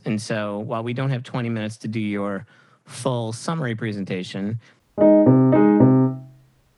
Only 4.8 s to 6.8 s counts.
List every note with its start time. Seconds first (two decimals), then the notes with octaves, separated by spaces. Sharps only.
4.98 G#3 D#4
5.26 C3
5.52 G#3 D#4
5.80 C3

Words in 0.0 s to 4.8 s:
And so while we don't have 20 minutes to do your full summary presentation,